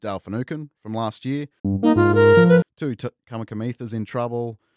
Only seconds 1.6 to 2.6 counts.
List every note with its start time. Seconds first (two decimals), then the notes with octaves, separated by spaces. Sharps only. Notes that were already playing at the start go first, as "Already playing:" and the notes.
1.65 G2
1.83 A#3 D#4
1.96 G#2 F4
2.15 A#4
2.37 F3
2.49 B4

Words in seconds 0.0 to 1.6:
Dale Finucane from last year.